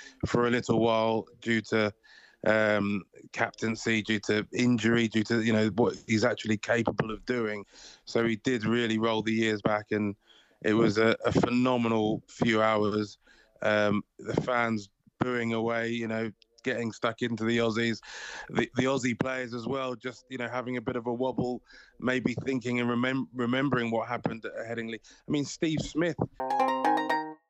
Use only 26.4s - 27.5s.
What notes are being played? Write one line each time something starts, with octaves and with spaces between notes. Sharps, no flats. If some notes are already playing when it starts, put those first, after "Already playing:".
Already playing: C3
G#5
C4
A#5
D#3 G#5
A#5
D#3 A#5